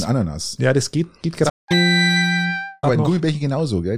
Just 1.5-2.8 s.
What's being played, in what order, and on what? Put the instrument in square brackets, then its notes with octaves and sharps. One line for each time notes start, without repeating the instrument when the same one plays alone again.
[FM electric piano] F3 [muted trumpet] G5 [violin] B6